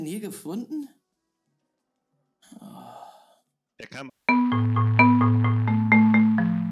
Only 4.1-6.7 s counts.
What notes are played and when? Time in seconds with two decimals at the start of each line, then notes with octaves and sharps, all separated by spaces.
4.29 B3
4.52 A2
4.76 A2
4.99 B3
5.21 A2
5.45 A2
5.68 A3
5.92 A3
6.14 A3
6.38 F3